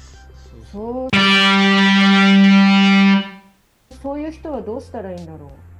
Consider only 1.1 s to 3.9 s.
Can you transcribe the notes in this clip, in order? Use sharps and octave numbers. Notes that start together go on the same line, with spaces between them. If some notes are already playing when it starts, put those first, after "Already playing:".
G3 D5